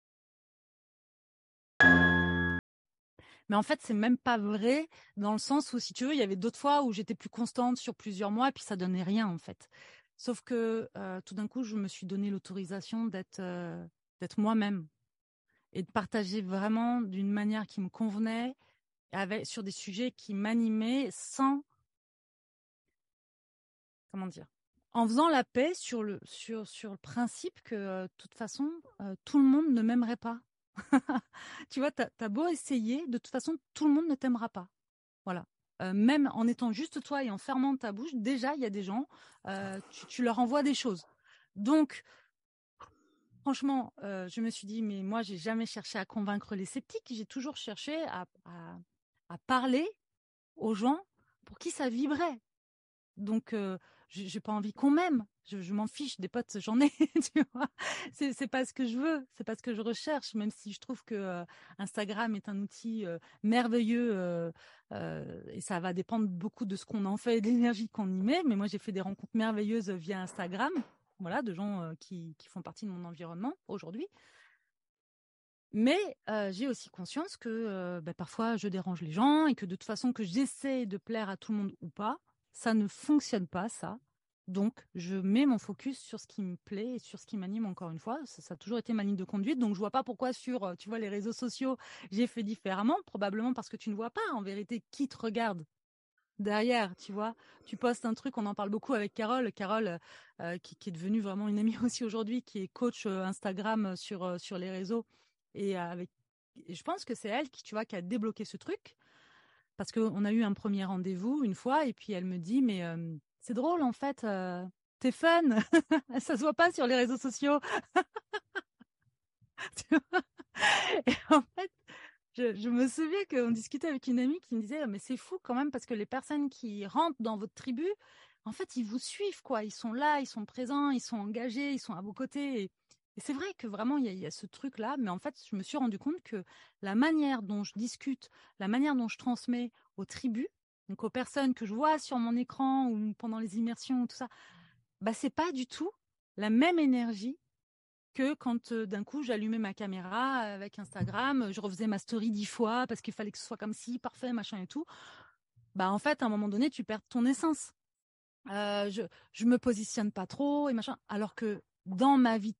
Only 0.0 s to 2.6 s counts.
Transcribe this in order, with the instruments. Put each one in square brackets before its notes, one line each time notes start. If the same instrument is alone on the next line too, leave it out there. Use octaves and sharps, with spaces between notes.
[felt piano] F2 G#6